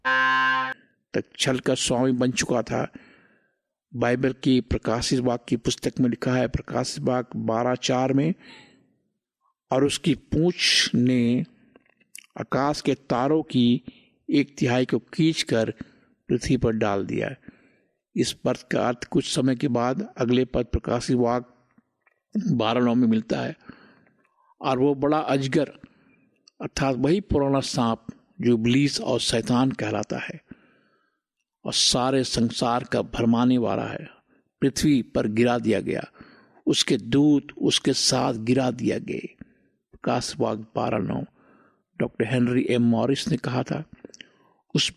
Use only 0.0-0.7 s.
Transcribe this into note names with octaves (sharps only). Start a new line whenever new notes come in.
C3